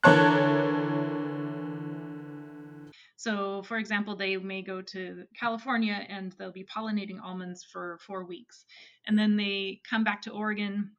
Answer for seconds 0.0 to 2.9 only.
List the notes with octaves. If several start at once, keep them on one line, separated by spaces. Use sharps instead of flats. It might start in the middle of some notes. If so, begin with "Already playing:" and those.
D3 E3 A#4 C#5 A5 F#6